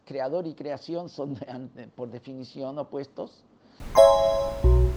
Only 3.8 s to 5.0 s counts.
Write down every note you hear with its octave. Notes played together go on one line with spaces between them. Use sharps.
C#5 E5 G#5 A#5 C6
B1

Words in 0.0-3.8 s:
Creador y creación son por definición opuestos.